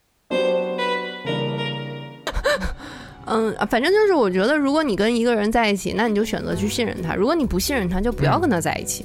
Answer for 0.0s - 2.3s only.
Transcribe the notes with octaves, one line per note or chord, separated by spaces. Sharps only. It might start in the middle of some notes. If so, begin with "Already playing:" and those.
F#3 B3 D4 G4 C5
B4
C#3 E3 G3 A#3 D4 A#4
A#4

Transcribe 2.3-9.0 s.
嗯，反正就是我觉得，如果你跟一个人在一起，那你就选择去信任他；如果你不信任他，就不要跟他在一起。